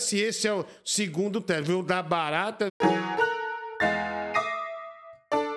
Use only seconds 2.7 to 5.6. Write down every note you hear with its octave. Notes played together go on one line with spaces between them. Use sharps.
E3 F#3 G#4 A#4
A4 A#4 A#5 F#6
E2 G#3 F5 A6
E5 D6 D#6 A#6 C7 D#7
D4 A4 D5